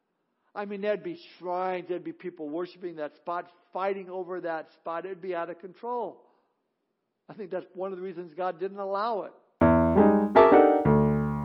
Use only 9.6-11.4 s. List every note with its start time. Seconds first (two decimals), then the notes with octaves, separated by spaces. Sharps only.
9.61 E2
9.95 G3 G#3 D#4
10.35 F#4 G#4 A#4 E5 A5 D6
10.51 D4 D#4 G4 A4 A#4 F#5
10.85 D2